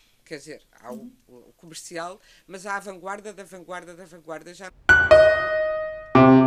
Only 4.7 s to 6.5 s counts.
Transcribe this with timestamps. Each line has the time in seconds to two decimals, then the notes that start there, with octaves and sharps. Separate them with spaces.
4.89 F#6
5.11 D#5
6.15 C3